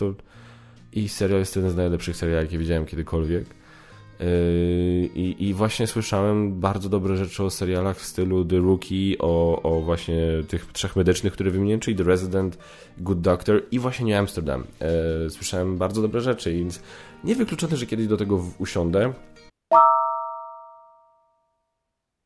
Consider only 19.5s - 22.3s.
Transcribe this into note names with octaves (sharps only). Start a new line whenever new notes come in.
E5 A#5 D6 E6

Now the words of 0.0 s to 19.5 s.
to... I serial jest jeden z najlepszych seriali, jakie widziałem kiedykolwiek. E, I, I, właśnie słyszałem bardzo dobre rzeczy o serialach w stylu The Rookie, o, o właśnie tych trzech medycznych, które wymieniłem, czyli The Resident, Good Doctor i właśnie New Amsterdam. Słyszałem bardzo dobre rzeczy, więc niewykluczone, że kiedyś do tego usiądę.